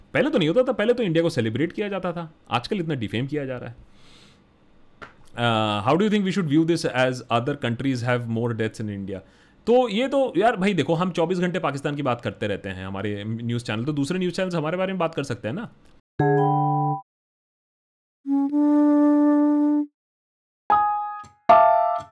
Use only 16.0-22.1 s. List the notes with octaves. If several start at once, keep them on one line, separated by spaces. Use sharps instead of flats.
D3 G#4
G5 B5
C#4
D4
G#5 D#6
E5 F5 A5 D6